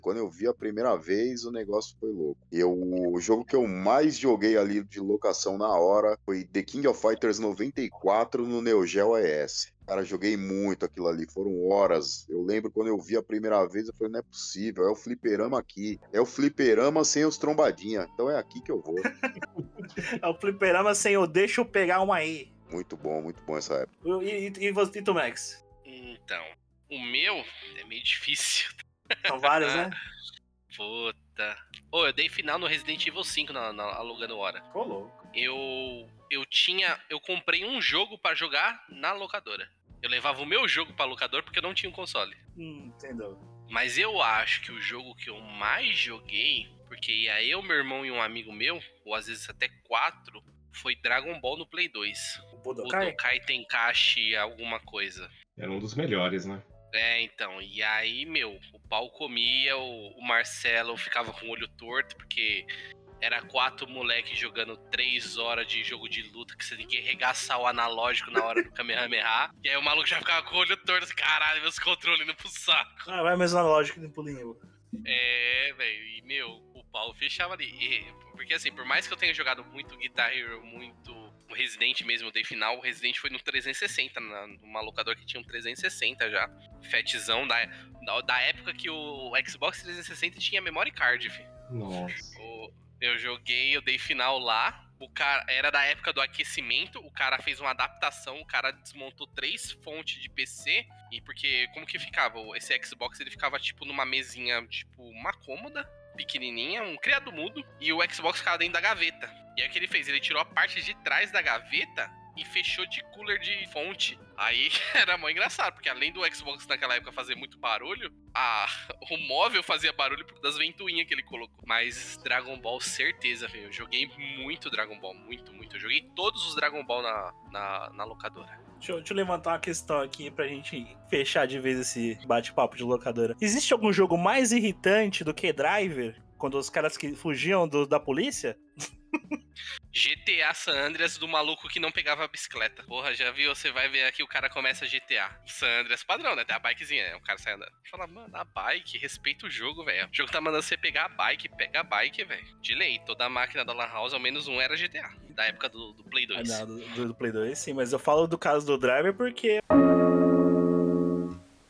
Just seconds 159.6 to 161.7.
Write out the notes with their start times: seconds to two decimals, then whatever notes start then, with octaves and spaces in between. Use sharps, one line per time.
159.70 F2 C#4 D#5